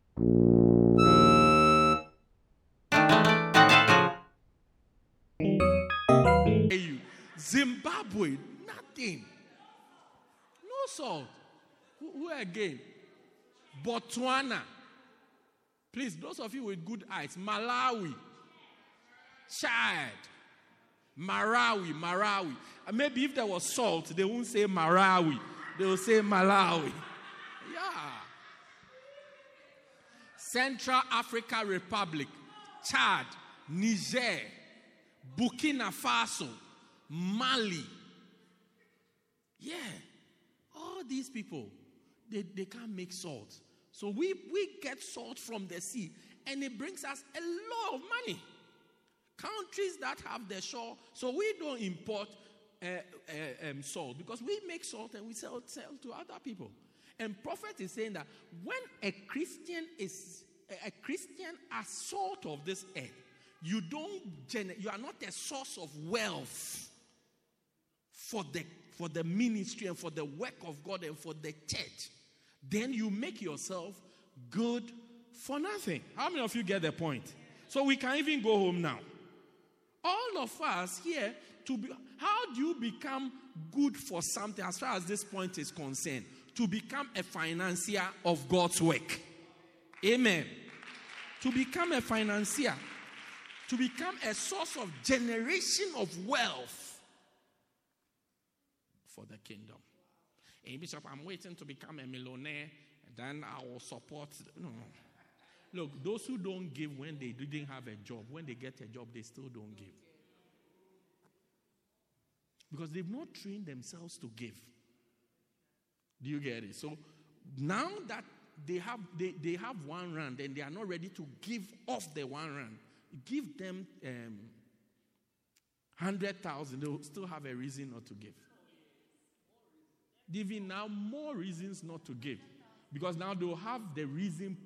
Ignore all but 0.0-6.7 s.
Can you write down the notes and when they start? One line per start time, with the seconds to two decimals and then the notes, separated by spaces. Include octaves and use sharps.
0.18 A#1
0.98 D#2 E6
2.92 D#3 A3 D4
3.09 E3 G#3 A3
3.25 A3 D5
3.54 A2 D#3 B3 C4 F#4 F#5
3.69 A4 B4 C5 E5 F5 A5
3.88 C#3 F3 F#4 G#5
5.40 D#3 F3 G3
5.60 E2 F#3 C#5 D#6 E6 C#7
5.90 D#6 G#6
6.08 C3 A#3 G4 D#5 E5 D#6
6.23 D#2 F#3 B4 F5 F6 C7
6.45 G#2 E3 G#3 A3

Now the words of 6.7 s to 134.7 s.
you. Zimbabwe, nothing. No salt. Who, who again? Botswana. Please, those of you with good eyes, Malawi, Chad, Marawi, Marawi. And maybe if there was salt, they won't say Marawi, they will say Malawi. Yeah. Central Africa Republic, Chad, Niger, Burkina Faso, Mali. Yeah. All these people, they, they can't make salt. So we, we get salt from the sea, and it brings us a lot of money. Countries that have the shore, so we don't import uh, uh, um, salt because we make salt and we sell, sell to other people. And prophet is saying that when a Christian is a Christian as salt of this earth, you don't gener- you are not a source of wealth for the for the ministry and for the work of God and for the church. Then you make yourself good for nothing. How many of you get the point? So we can even go home now. All of us here to be how do you become good for something as far as this point is concerned? To become a financier of God's work. Amen. To become a financier, to become a source of generation of wealth for the kingdom. Hey, Bishop, I'm waiting to become a millionaire, then I will support. No. Look, those who don't give when they didn't have a job, when they get a job, they still don't give. Because they've not trained themselves to give. Do you get it? So now that they have they, they have one rand and they are not ready to give off the one rand, give them um, hundred thousand, they'll still have a reason not to give. Giving now more reasons not to give. Because now they'll have the reason